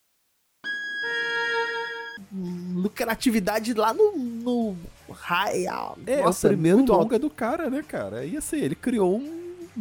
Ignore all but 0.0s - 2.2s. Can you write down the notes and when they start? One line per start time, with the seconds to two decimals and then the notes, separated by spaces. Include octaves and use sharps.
0.64 G#6
1.05 A#4